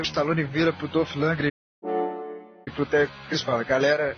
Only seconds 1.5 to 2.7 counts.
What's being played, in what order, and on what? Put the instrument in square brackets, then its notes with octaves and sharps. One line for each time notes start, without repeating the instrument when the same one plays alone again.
[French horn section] F#3 A3 D4 F4 A4